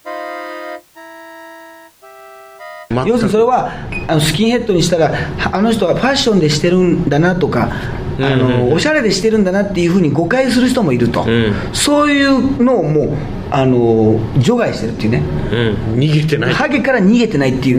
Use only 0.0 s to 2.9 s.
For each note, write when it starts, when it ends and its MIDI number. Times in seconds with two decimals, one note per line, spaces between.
0.06 0.75 63
0.06 0.75 65
0.06 0.75 72
0.06 0.75 75
0.06 0.75 77
0.06 0.75 83
0.96 1.86 64
0.96 1.86 82
2.02 2.57 67
2.02 2.57 76
2.59 2.83 75
2.59 2.83 77
2.59 2.83 83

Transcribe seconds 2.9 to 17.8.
要するにそれはあのスキンヘッドにしたらあの人はファッションでしてるんだなとかあの、おしゃれでしてるんだなっていうふうに誤解する人もいると、うん、そういうのをもうあの除外してるっていうね、うん、逃げてない。ハゲから逃げてないっていう。